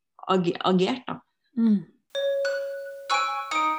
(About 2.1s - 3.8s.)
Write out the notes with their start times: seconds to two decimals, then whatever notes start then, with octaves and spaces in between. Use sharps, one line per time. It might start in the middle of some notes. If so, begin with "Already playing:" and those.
2.15 C#5
2.45 F#6
3.10 G#5 C#6 E6 F#6 D7
3.51 D#4 D#6 D7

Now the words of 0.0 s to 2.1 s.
agert. da. Mm.